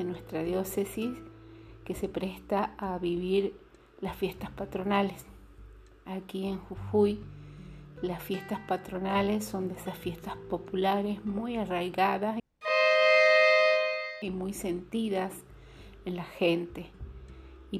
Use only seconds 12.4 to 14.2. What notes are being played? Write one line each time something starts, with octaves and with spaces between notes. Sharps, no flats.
C5 D#5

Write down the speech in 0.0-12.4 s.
de nuestra diócesis que se presta a vivir las fiestas patronales. Aquí en Jujuy las fiestas patronales son de esas fiestas populares muy arraigadas